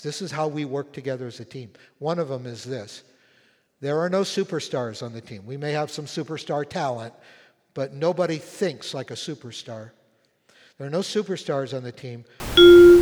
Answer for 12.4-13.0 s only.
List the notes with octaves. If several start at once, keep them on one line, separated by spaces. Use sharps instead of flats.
F4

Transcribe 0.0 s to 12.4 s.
This is how we work together as a team. One of them is this there are no superstars on the team. We may have some superstar talent, but nobody thinks like a superstar. There are no superstars on the team,